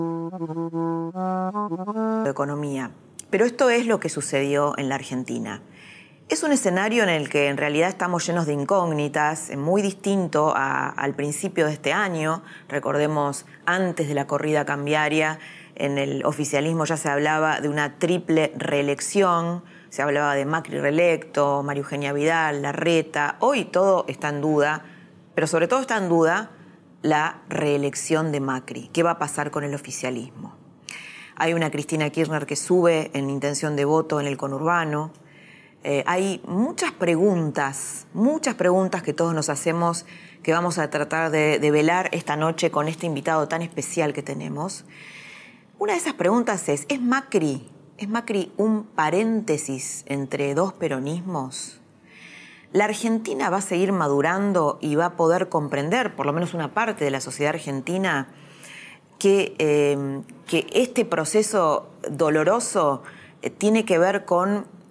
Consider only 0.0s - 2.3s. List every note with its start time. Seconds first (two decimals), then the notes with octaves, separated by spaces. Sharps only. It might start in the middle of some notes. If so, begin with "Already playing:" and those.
Already playing: E3
0.31 F#3
0.39 E3
0.47 D#3
0.55 E3
0.71 E3
1.13 F#3
1.53 G#3
1.70 E3
1.77 F#3
1.86 G#3
1.93 A3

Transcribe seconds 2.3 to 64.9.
de Economía. Pero esto es lo que sucedió en la Argentina. Es un escenario en el que en realidad estamos llenos de incógnitas, muy distinto al principio de este año. Recordemos, antes de la corrida cambiaria, en el oficialismo ya se hablaba de una triple reelección, se hablaba de Macri reelecto, María Eugenia Vidal, Larreta. Hoy todo está en duda, pero sobre todo está en duda la reelección de Macri. ¿Qué va a pasar con el oficialismo? Hay una Cristina Kirchner que sube en intención de voto en el conurbano. Eh, hay muchas preguntas, muchas preguntas que todos nos hacemos que vamos a tratar de, de velar esta noche con este invitado tan especial que tenemos. Una de esas preguntas es, ¿es Macri, es Macri un paréntesis entre dos peronismos? ¿La Argentina va a seguir madurando y va a poder comprender, por lo menos una parte de la sociedad argentina, que, eh, que este proceso doloroso eh, tiene que ver con